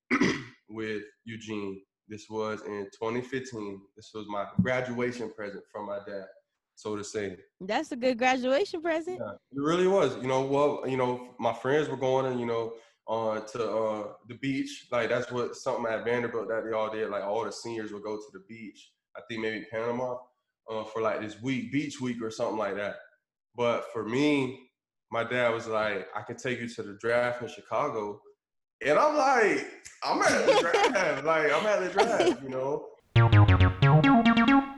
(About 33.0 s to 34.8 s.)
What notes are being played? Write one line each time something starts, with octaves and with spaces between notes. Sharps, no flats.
A#2
G#2
F#2
F#2
C#3
D#3
C#4
A#3
A#3
A#3
C#4